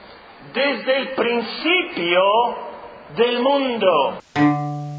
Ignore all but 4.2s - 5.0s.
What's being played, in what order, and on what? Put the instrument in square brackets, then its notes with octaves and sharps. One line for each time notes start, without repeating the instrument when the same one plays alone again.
[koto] D3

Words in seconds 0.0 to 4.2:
desde el principio del mundo.